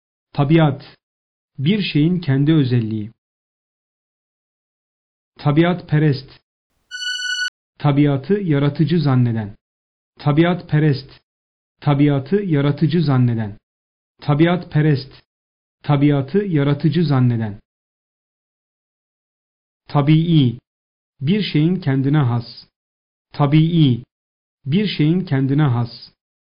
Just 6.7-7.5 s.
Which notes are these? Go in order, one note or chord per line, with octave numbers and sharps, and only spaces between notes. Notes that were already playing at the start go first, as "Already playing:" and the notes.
F#6